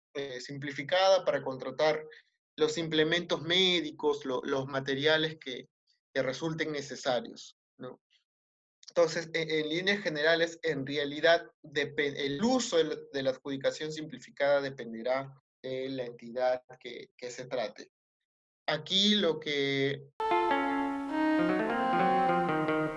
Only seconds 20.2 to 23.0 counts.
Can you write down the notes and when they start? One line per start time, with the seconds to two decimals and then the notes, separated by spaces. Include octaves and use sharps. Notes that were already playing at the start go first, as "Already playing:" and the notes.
Already playing: A4
20.31 F4
20.51 C#4
21.11 D#4
21.39 F3
21.49 F#3
21.59 A3
21.70 A#3 C4
21.93 F3
21.99 F#3
22.29 F3
22.49 D#3
22.68 D#3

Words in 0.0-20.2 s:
eh, simplificada para contratar los implementos médicos, los materiales que, que resulten necesarios. ¿no? Entonces, e, en, líneas generales, en realidad, el uso de la adjudicación simplificada dependerá de la entidad que, se trate. Aquí lo que